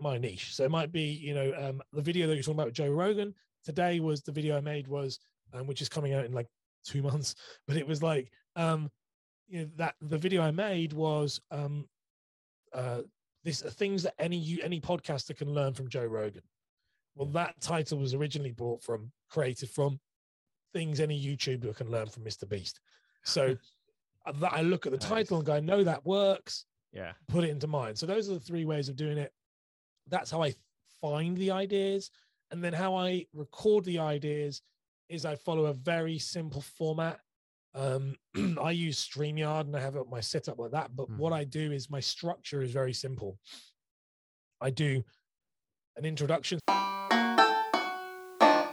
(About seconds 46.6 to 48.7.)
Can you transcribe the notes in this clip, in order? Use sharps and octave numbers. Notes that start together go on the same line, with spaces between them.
G3
A#3 F#4
A4 G5
F#4
D#3 F3 D4